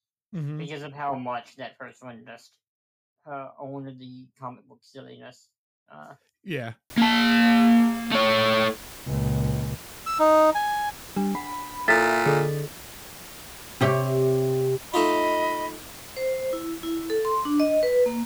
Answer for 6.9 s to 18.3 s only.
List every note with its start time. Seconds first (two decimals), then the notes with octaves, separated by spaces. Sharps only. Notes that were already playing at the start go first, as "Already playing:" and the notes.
6.98 A#3 A5
8.12 A3 C#5
9.06 C#2 A#2
10.06 E6
10.19 D#4
10.55 G#5
11.16 G3 D4
11.35 F#5 B5
11.88 A#2 E4 A4 C#5 E5 A6 B6
12.26 D3 G#4 A4 D#5
13.81 C3 G4 C#5
14.94 A3 D#4 F4 D#5 B5
16.17 C5
16.53 E4
16.83 E4
17.10 A4
17.25 C6
17.45 D4
17.60 D#5
17.83 B4
18.06 A#3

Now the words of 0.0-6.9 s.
Mhm. because of how much that first one just uh, owned the comic book silliness. Uh, Yeah,